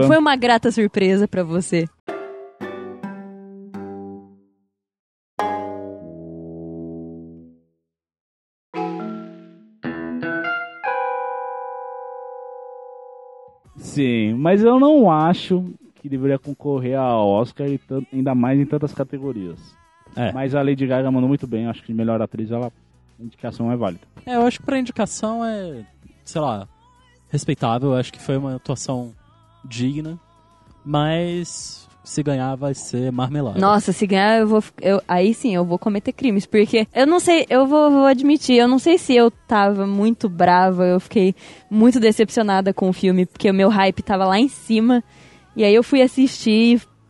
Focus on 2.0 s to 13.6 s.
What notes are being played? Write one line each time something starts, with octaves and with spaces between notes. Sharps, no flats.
G4 C#5 E5 F5
G2 B3 F#4 A#4 D5
G3
G2
G2 G#3
E2
F3 E4 F#4 A4 F#5 G#5
A3
E2
E3
F5
B4 C5 G5 G#5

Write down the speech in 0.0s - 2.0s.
foi uma grata surpresa pra você.